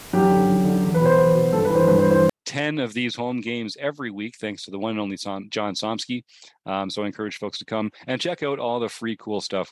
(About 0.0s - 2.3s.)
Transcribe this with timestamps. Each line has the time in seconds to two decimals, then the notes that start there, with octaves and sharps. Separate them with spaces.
0.13 F#2 G4
0.30 D3
0.47 F#2
0.65 D3
0.83 E2
0.94 B4
1.00 B2
1.05 C5
1.17 E2 B4
1.35 B2
1.52 G2 A4
1.65 B4
1.70 E3
1.75 C5
1.87 G2 B4
1.99 C5
2.05 E3
2.11 C5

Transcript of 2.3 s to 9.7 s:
10 of these home games every week, thanks to the one and only John Somsky. Um, so I encourage folks to come and check out all the free, cool stuff